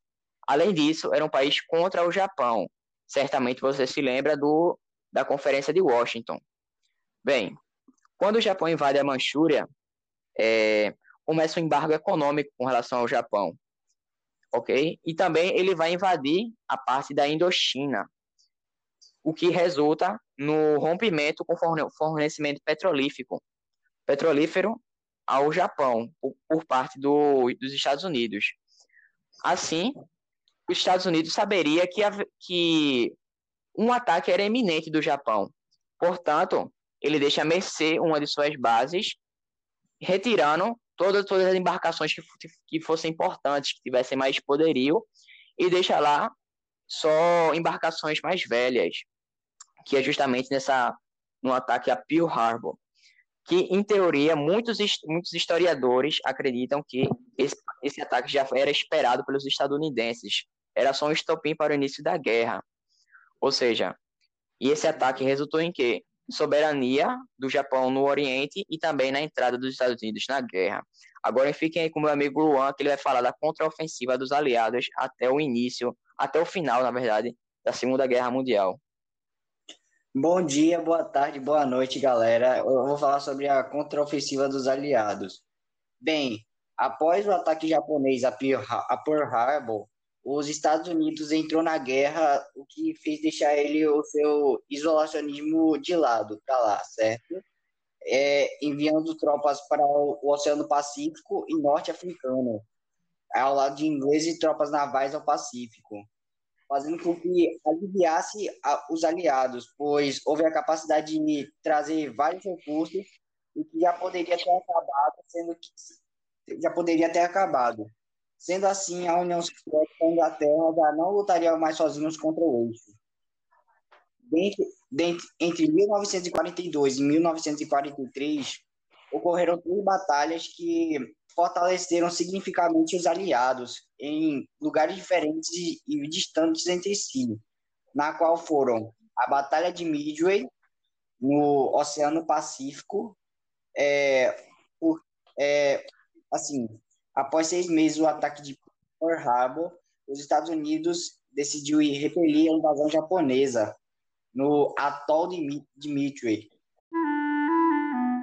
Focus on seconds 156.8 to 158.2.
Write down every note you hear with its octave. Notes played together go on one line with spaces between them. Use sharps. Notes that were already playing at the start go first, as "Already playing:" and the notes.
E4
D4
E4
D4
B3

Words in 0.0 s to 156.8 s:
Além disso, era um país contra o Japão. Certamente você se lembra do, da Conferência de Washington. Bem, quando o Japão invade a Manchúria, é, começa um embargo econômico com relação ao Japão. Ok? E também ele vai invadir a parte da Indochina, o que resulta no rompimento com fornecimento petrolífico petrolífero ao Japão por, por parte do, dos Estados Unidos. Assim, os Estados Unidos saberia que, que um ataque era iminente do Japão. Portanto, ele deixa a mercê uma de suas bases, retirando todas, todas as embarcações que, que fossem importantes, que tivessem mais poderio, e deixa lá só embarcações mais velhas, que é justamente nessa no ataque a Pearl Harbor que, em teoria, muitos, muitos historiadores acreditam que esse, esse ataque já era esperado pelos estadunidenses. Era só um estopim para o início da guerra. Ou seja, e esse ataque resultou em quê? Soberania do Japão no Oriente e também na entrada dos Estados Unidos na guerra. Agora fiquem aí com meu amigo Luan, que ele vai falar da contraofensiva dos aliados até o início, até o final, na verdade, da Segunda Guerra Mundial. Bom dia, boa tarde, boa noite, galera. Eu vou falar sobre a contraofensiva dos aliados. Bem, após o ataque japonês a Pearl Harbor, os Estados Unidos entrou na guerra, o que fez deixar ele o seu isolacionismo de lado, para lá, certo? É, enviando tropas para o, o Oceano Pacífico e Norte Africano, ao lado de ingleses e tropas navais ao Pacífico. Fazendo com que aliviasse os aliados, pois houve a capacidade de trazer vários recursos e que já poderia ter acabado, sendo que já poderia ter acabado. Sendo assim, a União Soviética e a Inglaterra já não lutariam mais sozinhos contra o eixo. Dentro, dentro, entre 1942 e 1943, ocorreram três batalhas que fortaleceram significativamente os aliados em lugares diferentes e, distantes entre si, na qual foram a Batalha de Midway, no Oceano Pacífico, é, é, assim, após seis meses do ataque de Pearl Harbor, os Estados Unidos decidiu repelir a invasão japonesa no atol de, de Midway,